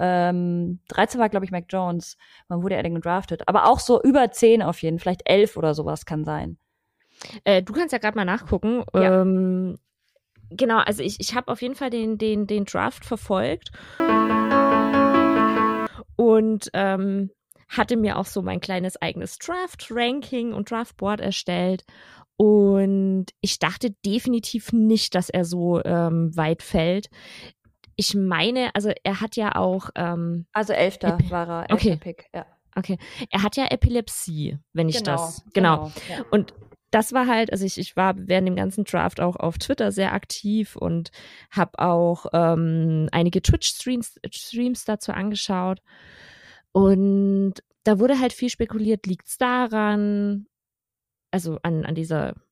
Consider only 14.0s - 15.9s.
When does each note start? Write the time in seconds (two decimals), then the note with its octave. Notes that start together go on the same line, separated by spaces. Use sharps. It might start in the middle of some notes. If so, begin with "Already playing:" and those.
Already playing: C#4 E4
14.09 A3
14.30 A3
14.51 C#4
14.71 A3
14.93 C#4
15.14 E4
15.36 A3
15.56 A3